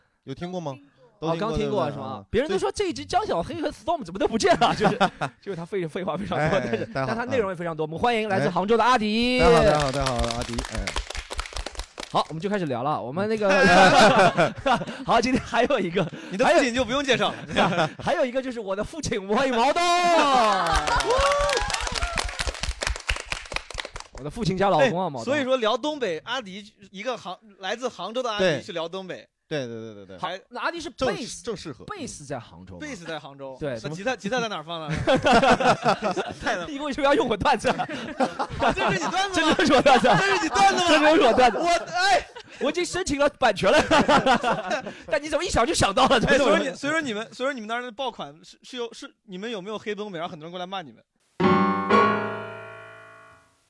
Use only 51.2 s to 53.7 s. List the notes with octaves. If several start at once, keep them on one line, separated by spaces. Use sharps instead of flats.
G2 F#3
A1 G#3 A#4 C#6